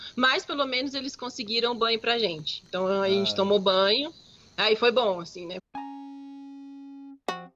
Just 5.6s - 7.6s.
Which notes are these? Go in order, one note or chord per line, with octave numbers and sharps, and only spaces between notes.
C#4 G#5 A#5
F2 C4 F#4